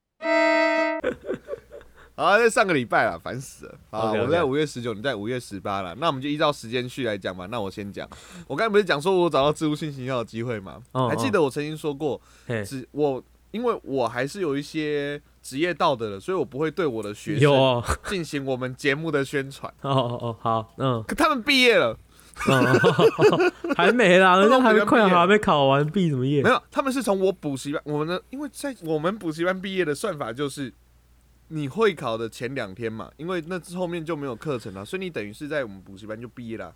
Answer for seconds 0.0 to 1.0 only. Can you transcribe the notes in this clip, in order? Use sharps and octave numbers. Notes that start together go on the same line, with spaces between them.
D#4 E5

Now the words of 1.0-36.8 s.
好，在上个礼拜了，烦死了啊！我在五月十九，你在五月十八了，那我们就依照时间序来讲嘛。那我先讲，我刚才不是讲说我找到自务性行销的机会吗？还记得我曾经说过，只我。因为我还是有一些职业道德的，所以我不会对我的学生进行我们节目的宣传。哦哦哦，好，嗯，可他们毕业了，还没啦，人家还没快还没考完，毕什么业？没有，他们是从我补习班，我们的，因为在我们补习班毕业的算法就是你会考的前两天嘛，因为那后面就没有课程了，所以你等于是在我们补习班就毕业了。